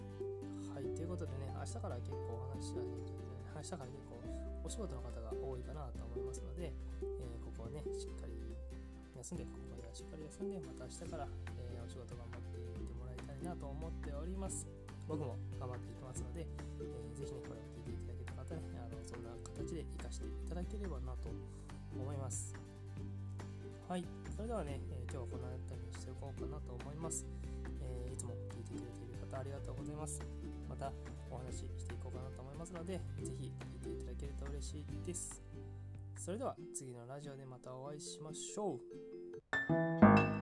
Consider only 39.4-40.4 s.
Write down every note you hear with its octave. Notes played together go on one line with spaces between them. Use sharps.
A6
E3
G#1
E7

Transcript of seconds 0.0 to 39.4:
はいということでね明日から結構お話はね明日から結構お仕事の方が多いかなと思いますので、えー、ここをねしっかり休んでここまではしっかり休んでまた明日から、えー、お仕事頑張っていってもらいたいなと思っております。僕も頑張っていきますので、えー、ぜひねこれを聞いていただけた方ねあのそんな形で活かしていただければなと思います。はい。それではね、えー、今日はこの辺りにしておこうかなと思います、えー、いつも聞いてくれている方ありがとうございます。またお話ししていこうかなと思いますので是非聞いていただけると嬉しいです。それでは次のラジオでまたお会いしましょう。